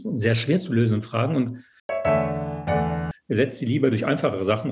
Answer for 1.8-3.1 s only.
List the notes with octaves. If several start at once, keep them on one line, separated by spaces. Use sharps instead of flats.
C#5 E5
E2 D3 A3 C#5 E5
E2 D3 A3 D5 F#5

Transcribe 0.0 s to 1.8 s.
sehr schwer zu lösenden Fragen und